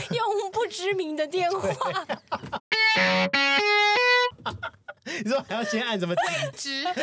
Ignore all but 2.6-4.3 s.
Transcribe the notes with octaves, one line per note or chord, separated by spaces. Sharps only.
A4
F#2
C#4
G#4
B4